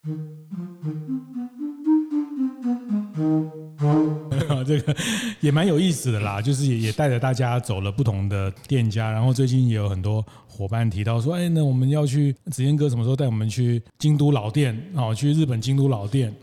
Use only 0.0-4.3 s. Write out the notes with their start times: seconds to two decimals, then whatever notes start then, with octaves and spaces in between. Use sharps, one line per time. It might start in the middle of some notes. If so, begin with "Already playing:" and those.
0.04 D#3
0.51 G3
0.56 F3
0.82 D#3
1.07 C4
1.34 B3
1.59 D4
1.85 D#4
2.11 D4
2.37 C4
2.63 B3
2.89 G#3
3.14 D#3
3.79 D3
3.92 D#3